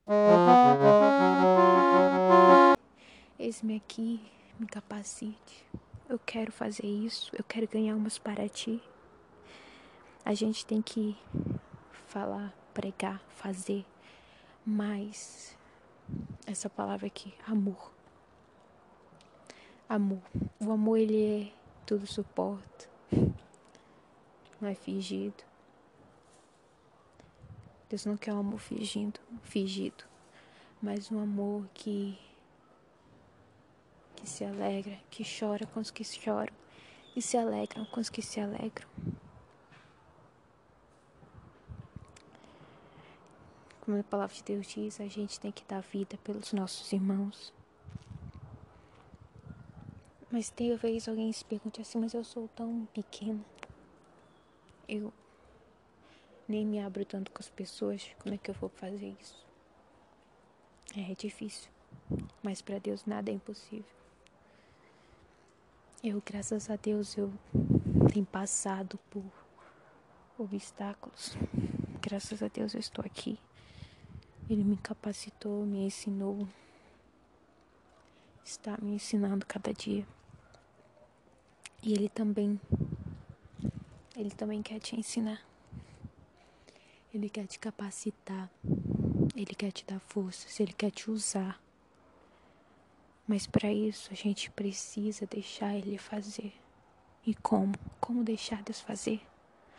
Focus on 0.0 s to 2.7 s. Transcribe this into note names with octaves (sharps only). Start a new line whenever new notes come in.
G#3
F3
B3
C#3
G#3
C#4
F#3
F#3
F4
C#4
F#3
F#3
F4
C#4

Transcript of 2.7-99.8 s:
Eis-me aqui, me capacite. Eu quero fazer isso, eu quero ganhar umas para ti. A gente tem que falar, pregar, fazer mais essa palavra aqui, amor. Amor. O amor ele é tudo suporta. Não é fingido. Deus não quer um amor fingindo, fingido, mas um amor que que se alegra, que chora com os que choram e se alegram com os que se alegram. Como a palavra de Deus diz, a gente tem que dar vida pelos nossos irmãos. Mas tem vez alguém se pergunte assim, mas eu sou tão pequena. Eu nem me abro tanto com as pessoas, como é que eu vou fazer isso? É, é difícil, mas para Deus nada é impossível. Eu, graças a Deus, eu tenho passado por obstáculos. Graças a Deus eu estou aqui. Ele me capacitou, me ensinou. Está me ensinando cada dia. E ele também ele também quer te ensinar. Ele quer te capacitar. Ele quer te dar forças, ele quer te usar. Mas para isso a gente precisa deixar Ele fazer. E como? Como deixar Deus fazer?